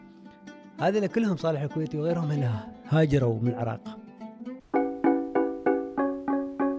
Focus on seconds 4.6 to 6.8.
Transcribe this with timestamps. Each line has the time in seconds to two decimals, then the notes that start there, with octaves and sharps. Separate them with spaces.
4.74 C#4 E4 G4 B4 F#5
5.04 C#4 E4 G4 B4 F#5
5.35 C#4 E4 G4 B4 F#5
5.66 C#4 E4 G4 B4 F#5
5.97 C#4 F#4 C#5
6.28 C#4 F#4 C#5
6.59 C#4 F#4 C#5